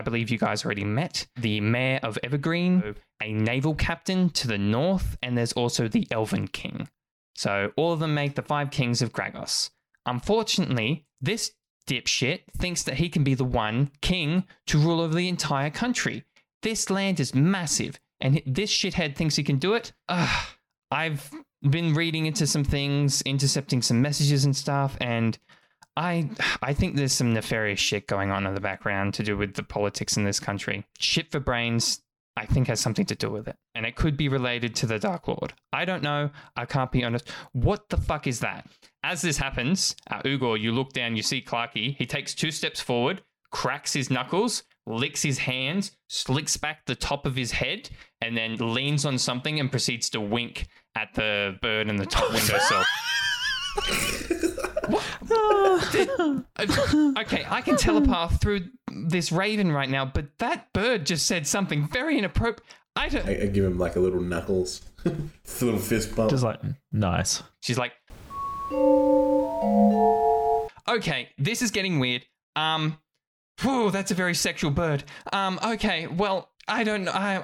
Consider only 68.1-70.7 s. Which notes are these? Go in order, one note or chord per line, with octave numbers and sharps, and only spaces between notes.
C#6
D4 C5 C#5 A5
E5 A#5
G#3 B4 C#5 F5
A4 F5 F#5 G#5 A#5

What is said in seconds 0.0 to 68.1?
believe you guys already met, the mayor of Evergreen, a naval captain to the north, and there's also the Elven King. So all of them make the five kings of Gragos. Unfortunately, this dipshit thinks that he can be the one king to rule over the entire country. This land is massive, and this shithead thinks he can do it. Ugh. I've been reading into some things, intercepting some messages and stuff, and I I think there's some nefarious shit going on in the background to do with the politics in this country. Shit for brains, I think has something to do with it. And it could be related to the Dark Lord. I don't know. I can't be honest. What the fuck is that? As this happens, uh, Ugor, you look down, you see Clarky. He takes two steps forward, cracks his knuckles, licks his hands, slicks back the top of his head, and then leans on something and proceeds to wink at the bird in the top windowsill. okay, I can telepath through this raven right now, but that bird just said something very inappropriate. I don't. I, I give him like a little knuckles, a little fist bump. Just like nice. She's like,